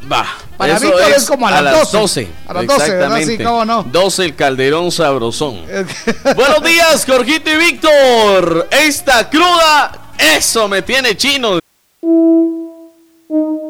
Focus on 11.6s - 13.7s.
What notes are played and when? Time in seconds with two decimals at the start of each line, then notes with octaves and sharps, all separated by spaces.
12.03 E4
13.31 D#4